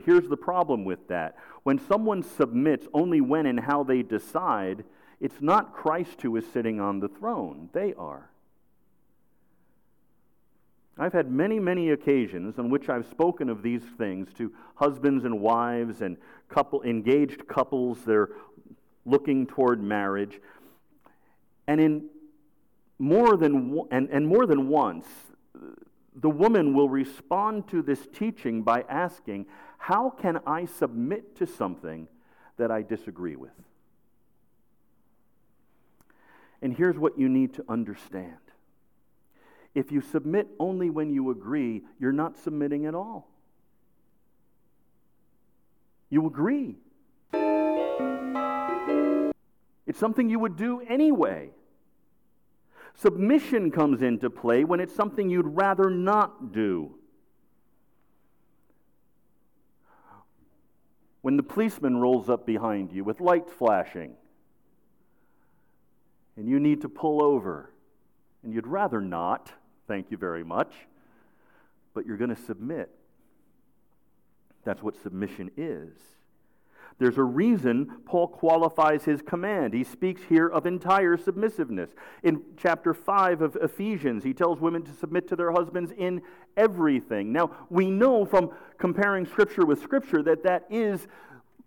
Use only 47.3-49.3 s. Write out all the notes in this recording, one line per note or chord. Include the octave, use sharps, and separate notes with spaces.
D#4 F4 G#4 C5 D#5 A5
B4 C#5 F5
C4
D5 G#5 C6 D#6 E6 B6
F4 F#4 B6
D4 F#4 A4 B4 D5 D#5